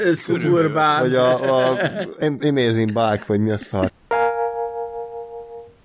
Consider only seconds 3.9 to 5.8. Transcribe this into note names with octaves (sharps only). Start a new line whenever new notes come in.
A#4 F5 G#5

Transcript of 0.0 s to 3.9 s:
Suburbán. Vagy a, a Amazing Bike, vagy mi a szar.